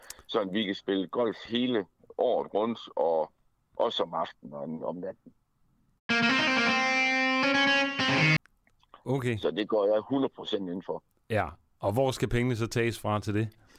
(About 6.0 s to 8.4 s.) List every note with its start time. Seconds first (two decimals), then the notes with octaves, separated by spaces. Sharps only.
6.10 A#3
6.23 A#3
6.29 C4
6.39 D#4
6.47 C4
6.57 A#3
6.66 C4
7.43 C#4
7.55 C#4
7.67 C#4
8.00 C4
8.09 C#3
8.18 D#3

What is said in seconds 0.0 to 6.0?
så vi kan spille golf hele året rundt, og også om aftenen og om- natten.